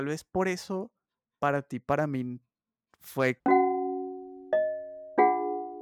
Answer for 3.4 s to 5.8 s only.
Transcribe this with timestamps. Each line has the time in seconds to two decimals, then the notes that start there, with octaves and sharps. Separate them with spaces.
3.46 C#4 F#4 F#5
4.53 D#5
5.18 D4 F4 G#4 F#5